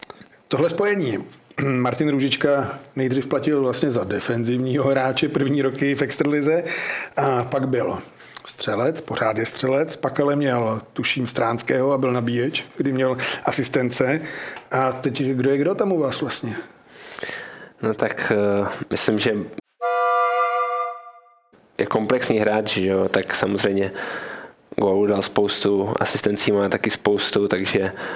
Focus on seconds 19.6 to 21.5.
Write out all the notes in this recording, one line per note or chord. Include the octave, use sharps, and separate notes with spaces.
B4 F5 D6